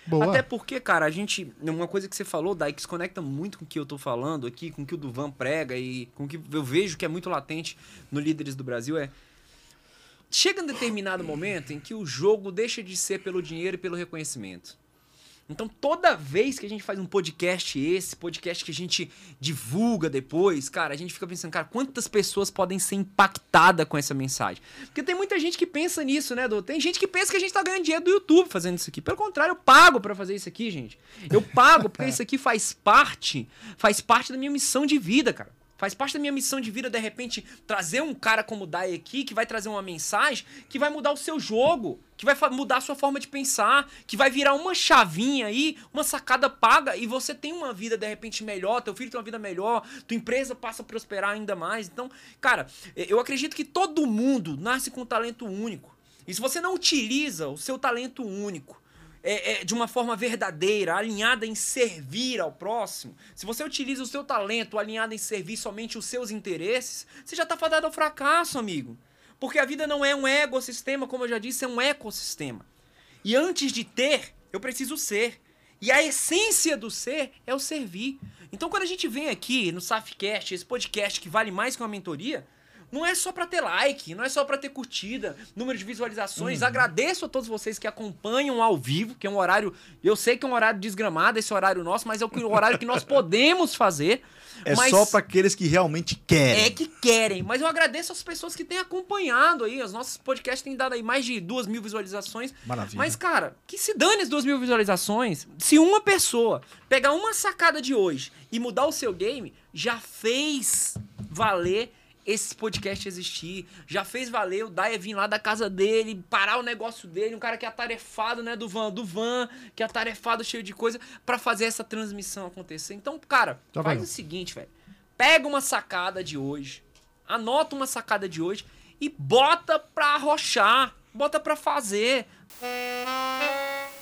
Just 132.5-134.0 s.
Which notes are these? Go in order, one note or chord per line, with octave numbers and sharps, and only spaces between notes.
B3
C4
D4
C#4